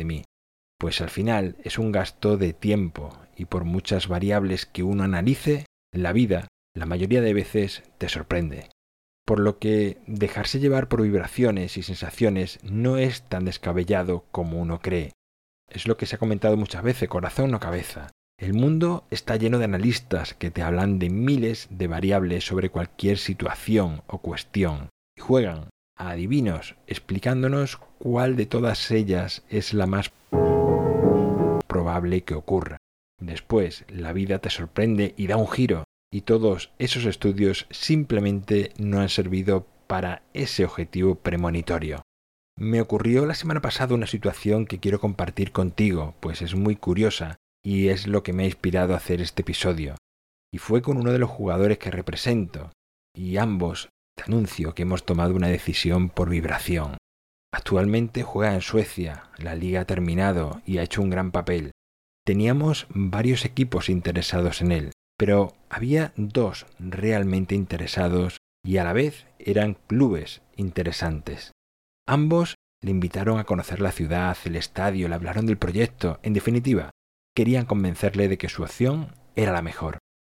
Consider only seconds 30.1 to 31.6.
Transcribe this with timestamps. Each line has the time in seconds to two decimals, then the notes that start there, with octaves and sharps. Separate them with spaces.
30.32 F#1 E2 C3 G#4
30.50 G#4
30.68 F#1 E2 C3 A#4
30.85 A4
31.02 A1 G2 E3 G3 G#4
31.38 E3 G3 G#4